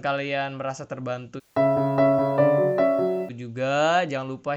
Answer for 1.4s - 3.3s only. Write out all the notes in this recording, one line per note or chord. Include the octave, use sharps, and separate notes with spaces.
C#3 E5
C#3
C#4 E5
C#3
D3 D5
F#3
C#4 E5
F#3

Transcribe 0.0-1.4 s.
kalian merasa terbantu